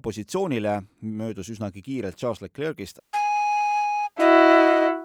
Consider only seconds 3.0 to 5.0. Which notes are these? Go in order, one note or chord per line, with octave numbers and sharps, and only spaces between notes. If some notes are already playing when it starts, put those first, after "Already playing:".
G#5
E4 F#4 D#5